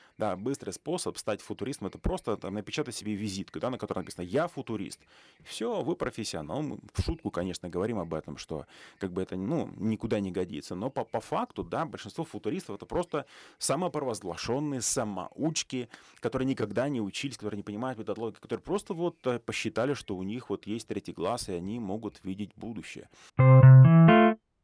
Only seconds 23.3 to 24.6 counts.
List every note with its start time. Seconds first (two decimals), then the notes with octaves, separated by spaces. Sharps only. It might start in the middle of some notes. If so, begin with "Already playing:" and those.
23.39 C3 C5
23.63 C3
23.85 E3
24.08 A3 F4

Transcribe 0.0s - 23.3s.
да, быстрый способ стать футуристом это просто там, напечатать себе визитку, да, на которой написано «Я футурист». Все, вы профессионал. Мы в шутку, конечно, говорим об этом, что как бы это ну, никуда не годится. Но по, по факту, да, большинство футуристов это просто самопровозглашенные самоучки, которые никогда не учились, которые не понимают методологии, которые просто вот э, посчитали, что у них вот есть третий глаз, и они могут видеть будущее.